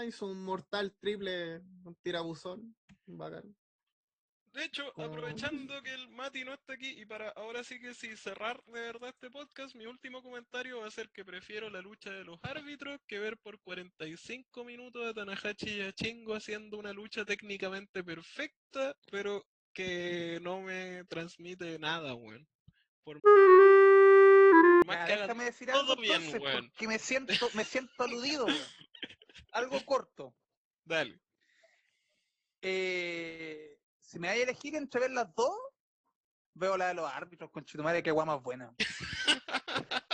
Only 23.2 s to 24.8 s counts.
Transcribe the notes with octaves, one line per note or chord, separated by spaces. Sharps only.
G#4
G4
F#4
G4
E4
F4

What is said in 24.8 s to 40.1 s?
más Ya, que déjame decir todo algo bien, entonces, weón. porque me siento, me siento aludido. weón. Algo corto. Dale. Eh, si me hay a elegir entre ver las dos, veo la de los árbitros, con Chitumare, que guay más buena.